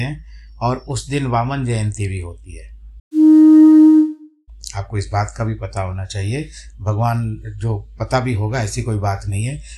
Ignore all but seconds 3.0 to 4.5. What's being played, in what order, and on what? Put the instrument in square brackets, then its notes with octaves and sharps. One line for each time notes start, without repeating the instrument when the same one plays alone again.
[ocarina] D#4